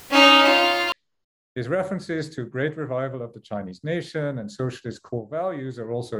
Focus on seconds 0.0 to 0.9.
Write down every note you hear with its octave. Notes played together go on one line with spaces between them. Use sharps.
C#4 D#4
F4